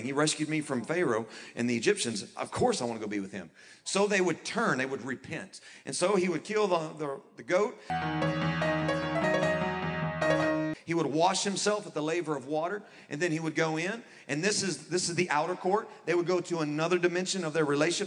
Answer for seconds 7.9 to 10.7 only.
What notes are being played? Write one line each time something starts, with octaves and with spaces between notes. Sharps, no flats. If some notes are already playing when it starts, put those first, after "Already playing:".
Already playing: E2 F#5
D#3
E2 C#5
E2
D#3 D#5
E2
C#5
D#3
E5
F#3 D#5
C#5
E2 D#5
F#3
E2
E2
D#3 D#5
C#5
D#3 D#5